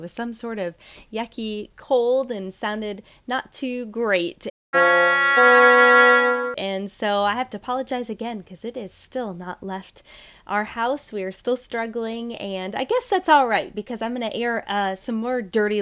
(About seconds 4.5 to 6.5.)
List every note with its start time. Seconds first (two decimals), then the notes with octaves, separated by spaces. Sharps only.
4.74 F3 C#4
5.37 B3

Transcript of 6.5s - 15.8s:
And so I have to apologize again because it is still not left our house. We are still struggling. And I guess that's all right because I'm going to air uh, some more dirty